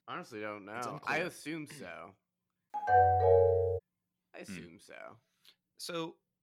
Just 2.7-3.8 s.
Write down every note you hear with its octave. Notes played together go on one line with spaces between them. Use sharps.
G#5
F#2 B4 D5 F#5 G6
A4 A#4 C#5 E5 G#5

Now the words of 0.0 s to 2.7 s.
Honestly, don't know. I assume so.